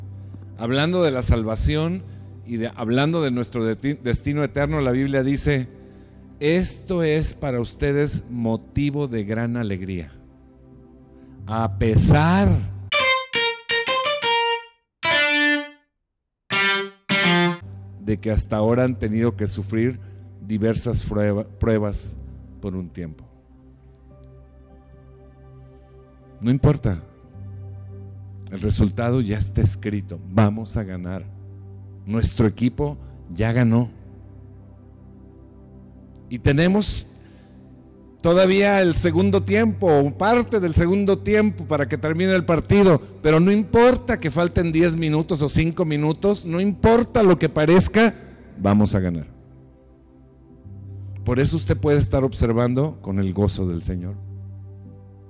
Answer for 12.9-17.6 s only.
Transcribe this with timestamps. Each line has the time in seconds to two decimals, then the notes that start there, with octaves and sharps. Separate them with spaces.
12.94 D5
13.00 C5
13.35 A#4
13.71 A#4
13.88 C5
14.06 D5
14.23 A#4
15.05 E4
15.11 D4
16.53 G3
17.11 G3
17.23 F3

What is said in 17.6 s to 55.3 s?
de que hasta ahora han tenido que sufrir diversas pruebas por un tiempo. No importa, el resultado ya está escrito, vamos a ganar. Nuestro equipo ya ganó. Y tenemos todavía el segundo tiempo o parte del segundo tiempo para que termine el partido, pero no importa que falten 10 minutos o 5 minutos, no importa lo que parezca, vamos a ganar. Por eso usted puede estar observando con el gozo del Señor.